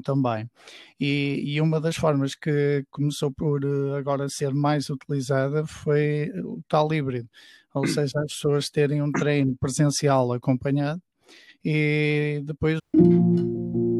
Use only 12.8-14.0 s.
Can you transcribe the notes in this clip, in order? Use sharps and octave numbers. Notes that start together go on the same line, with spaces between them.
D#4
A#2 F3 F4
A#2
A#2
F3
A#2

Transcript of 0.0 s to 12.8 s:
também. E, e, uma das formas que começou por eh, agora ser mais utilizada foi o tal híbrido, ou seja, as pessoas terem um treino presencial acompanhado e depois